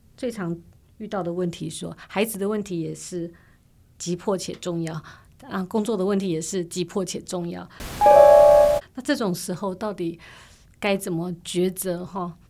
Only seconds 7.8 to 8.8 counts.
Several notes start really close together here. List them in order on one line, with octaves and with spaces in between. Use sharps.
G#5 D5 C#5 E5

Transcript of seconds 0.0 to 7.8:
最常遇到的问题说，孩子的问题也是急迫且重要啊，工作的问题也是急迫且重要。